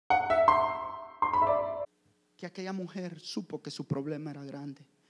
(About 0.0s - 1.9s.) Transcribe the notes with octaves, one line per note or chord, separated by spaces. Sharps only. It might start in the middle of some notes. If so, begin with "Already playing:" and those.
F#5
E5
C6
C6
B5
E5
D5